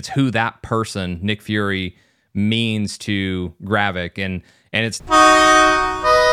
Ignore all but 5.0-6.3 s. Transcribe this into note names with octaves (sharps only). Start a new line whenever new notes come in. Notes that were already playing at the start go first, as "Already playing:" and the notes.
D#4 F#4
B4 D#5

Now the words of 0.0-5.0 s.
it's who that person, Nick Fury, means to Gravik and and it's